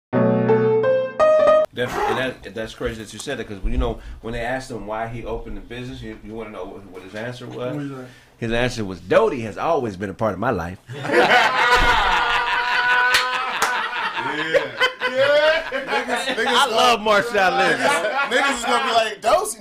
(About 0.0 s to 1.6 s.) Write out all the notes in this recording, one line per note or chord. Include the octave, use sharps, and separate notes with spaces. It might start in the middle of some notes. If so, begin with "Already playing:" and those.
B2 F#3 A3
A4
C5
D#5
D5
D#5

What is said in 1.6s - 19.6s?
That's, and that, that's crazy that you said that because you know when they asked him why he opened the business, you, you want to know what, what his answer was. What is? His answer was, "Doty has always been a part of my life." Niggas, niggas, I love Marshawn Lynch. niggas is gonna be like, Dosey.